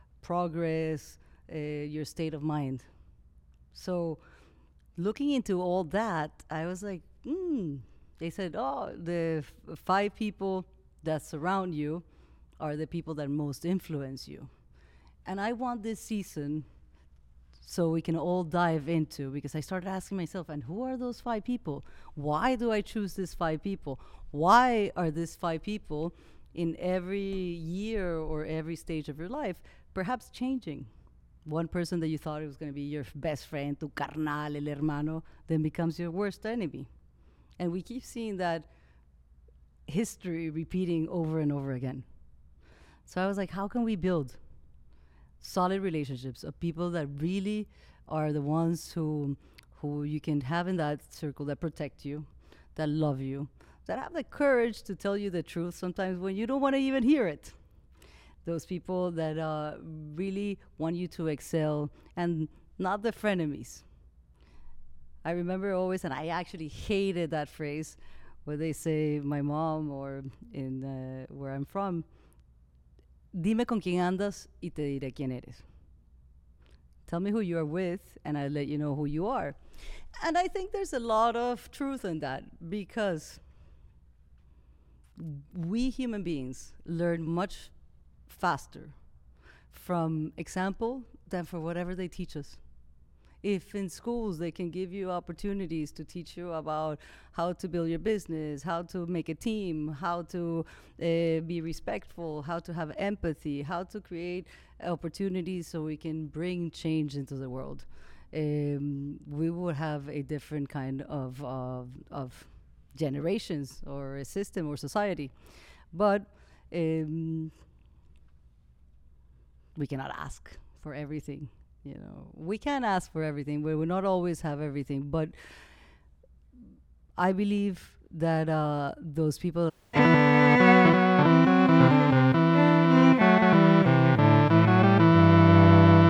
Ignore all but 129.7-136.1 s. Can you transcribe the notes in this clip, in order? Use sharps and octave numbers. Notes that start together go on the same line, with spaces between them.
D3 B3
E3
D3
F#3
E3
F#3
D3
E3 C4
F#3
E3
C3
D3
C3
E3
D4
C4
F#3 A3
F#3
E3 G3
C3 E3
A2 D3
A2 E3
F#3
G3
E3
G2